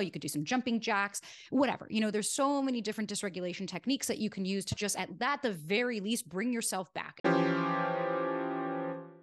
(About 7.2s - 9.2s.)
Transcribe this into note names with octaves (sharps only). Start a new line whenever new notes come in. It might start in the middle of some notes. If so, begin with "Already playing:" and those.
E3 F3 C#4 G4 C5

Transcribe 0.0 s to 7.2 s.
You could do some jumping jacks, whatever. You know, there's so many different dysregulation techniques that you can use to just at that the very least bring yourself back.